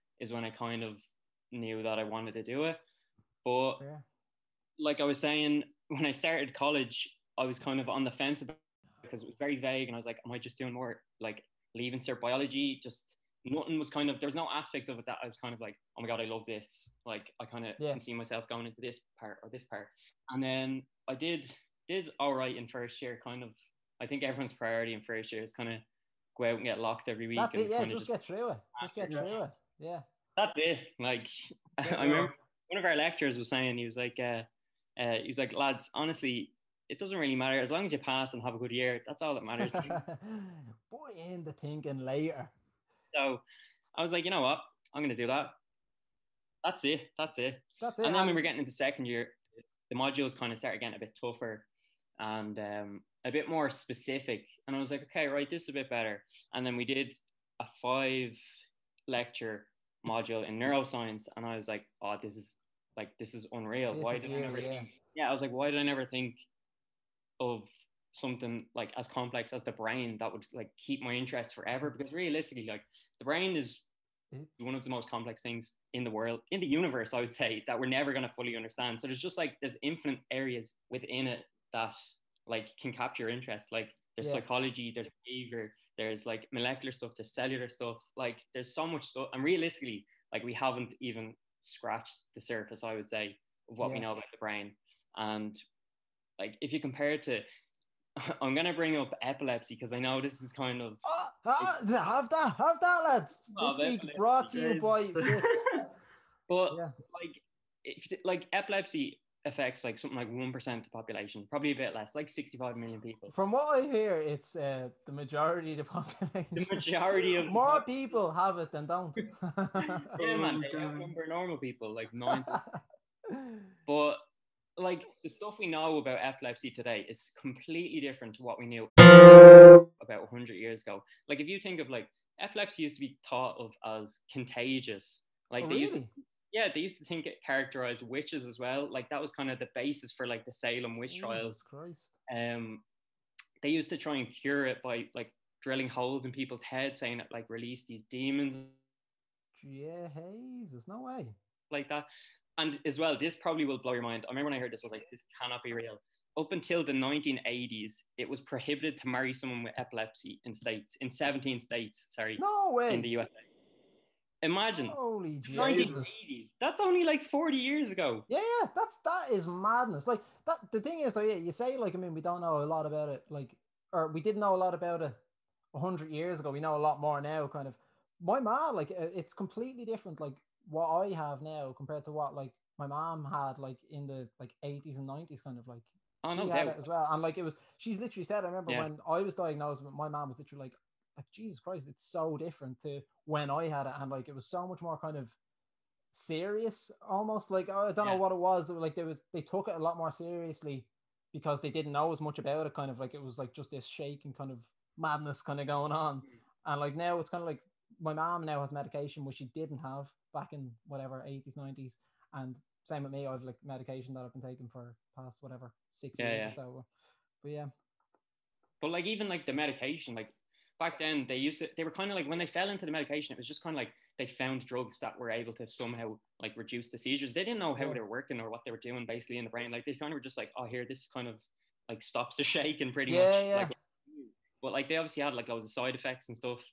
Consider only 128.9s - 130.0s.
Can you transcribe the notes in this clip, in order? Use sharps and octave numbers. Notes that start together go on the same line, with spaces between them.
E3 F3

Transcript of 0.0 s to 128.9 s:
is when I kind of knew that I wanted to do it. But yeah. like I was saying, when I started college, I was kind of on the fence about because it was very vague, and I was like, am I just doing more like leaving cert biology? Just nothing was kind of there was no aspects of it that I was kind of like, oh my god, I love this. Like I kind of yeah. can see myself going into this part or this part. And then I did did all right in first year. Kind of, I think everyone's priority in first year is kind of go out and get locked every week. That's it. Yeah, just, just, get through it. Just get through it. Yeah. That's it. Like I remember one of our lecturers was saying he was like, uh, uh, he was like, lads, honestly, it doesn't really matter as long as you pass and have a good year. That's all that matters. Boy, in the thinking later. So I was like, you know what? I'm going to do that. That's it. That's it. That's it. And then when we were getting into second year, the modules kind of started getting a bit tougher and um, a bit more specific. And I was like, okay, right, this is a bit better. And then we did a five lecture module in neuroscience. And I was like, oh, this is like, this is unreal. This why is did I never yeah. think? Yeah, I was like, why did I never think of something like as complex as the brain that would like keep my interest forever. Because realistically like the brain is it's... one of the most complex things in the world in the universe i would say that we're never going to fully understand. So there's just like there's infinite areas within it that like can capture interest. Like there's yeah. psychology there's behavior there's like molecular stuff there's cellular stuff. Like there's so much stuff. And realistically like we haven't even scratched the surface i would say of what yeah. we know about the brain. And like if you compare it to I'm gonna bring up epilepsy because I know this is kind of oh, have that, have that, lads. Oh, this week brought to you by Fitz. but yeah. like, if, like epilepsy affects like something like one percent of the population, probably a bit less, like 65 million people. From what I hear, it's uh, the majority of the population. The majority of more people have it than don't. yeah, man, they outnumber normal people like nine. but like the stuff we know about epilepsy today is completely different to what we knew